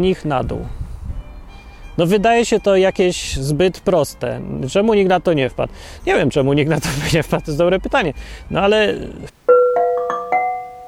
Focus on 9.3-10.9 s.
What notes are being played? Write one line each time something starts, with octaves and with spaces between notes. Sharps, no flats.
B4
F5
D6
D6
F#5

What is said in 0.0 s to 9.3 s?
nich na dół. No wydaje się to jakieś zbyt proste. Czemu nikt na to nie wpadł? Nie wiem, czemu nikt na to nie wpadł, to jest dobre pytanie. No ale